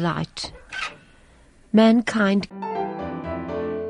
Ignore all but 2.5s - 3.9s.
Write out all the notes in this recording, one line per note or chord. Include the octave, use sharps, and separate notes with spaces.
G3
A4 A5
F5
E3 G4 G5
F2 D4 D5
F2 E4 E5
A3 D4 D5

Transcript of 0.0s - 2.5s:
light. Mankind